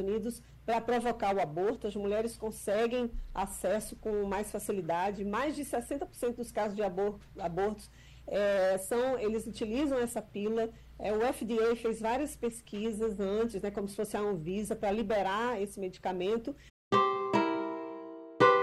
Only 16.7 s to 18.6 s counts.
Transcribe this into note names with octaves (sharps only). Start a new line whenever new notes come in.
G4 C5
E4 A#4
G4 B4 C5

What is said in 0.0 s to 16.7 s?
Unidos para provocar o aborto. As mulheres conseguem acesso com mais facilidade. Mais de 60% dos casos de abortos é, são, eles utilizam essa pílula. É, o FDA fez várias pesquisas antes, né, como se fosse a Anvisa, para liberar esse medicamento.